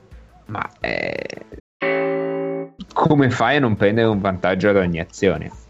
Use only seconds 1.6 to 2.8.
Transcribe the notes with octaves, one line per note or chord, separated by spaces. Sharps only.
E3 C#4 G4 C#5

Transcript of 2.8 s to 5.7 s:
come fai a non prendere un vantaggio ad ogni azione?